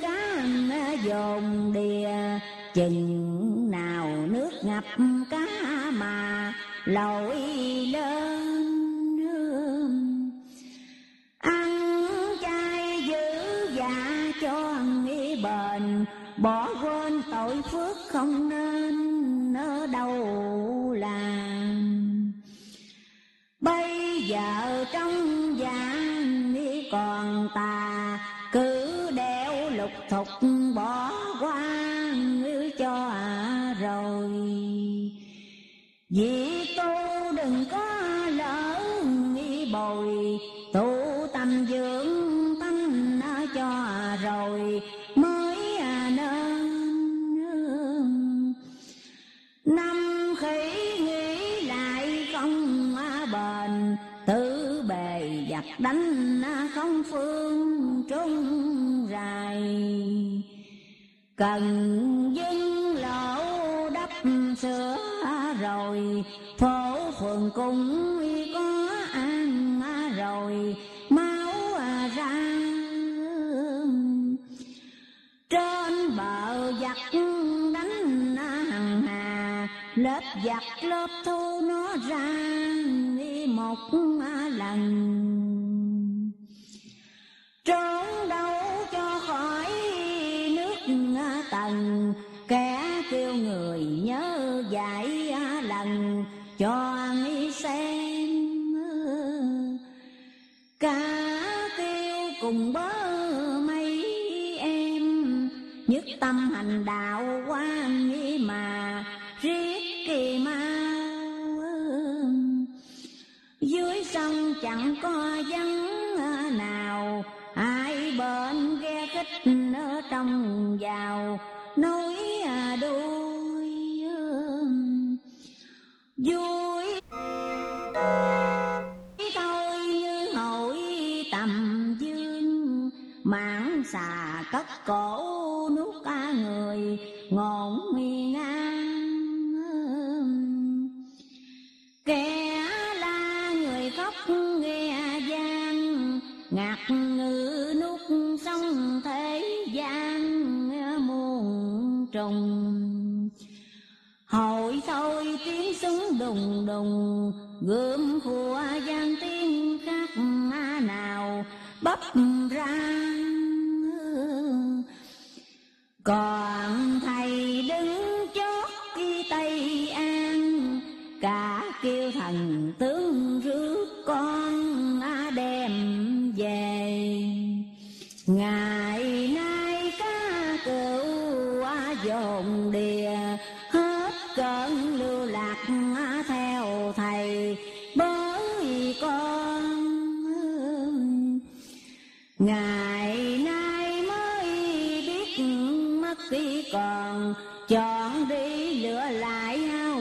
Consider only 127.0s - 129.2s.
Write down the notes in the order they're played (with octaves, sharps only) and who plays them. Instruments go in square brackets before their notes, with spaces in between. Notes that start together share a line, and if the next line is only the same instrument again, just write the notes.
[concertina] A#3 D#6 E6 [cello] C4 F4
[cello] F#3 C5 [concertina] G#4 B4 E5 [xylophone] D#5